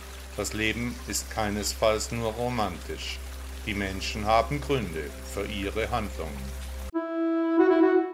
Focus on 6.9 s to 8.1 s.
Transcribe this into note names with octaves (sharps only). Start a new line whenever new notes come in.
E4
F#4
E4
F#4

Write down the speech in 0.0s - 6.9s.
Das Leben ist keinesfalls nur romantisch. Die Menschen haben Gründe für ihre Handlungen.